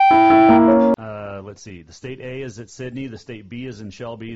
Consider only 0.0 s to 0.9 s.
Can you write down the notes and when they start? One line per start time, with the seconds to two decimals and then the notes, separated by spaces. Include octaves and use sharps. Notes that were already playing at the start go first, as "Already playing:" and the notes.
Already playing: G5
0.11 E4
0.30 E4
0.49 A#3
0.68 C#4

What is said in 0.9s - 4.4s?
Uh, let's see. The state A is at Sidney. The state B is in Shelby.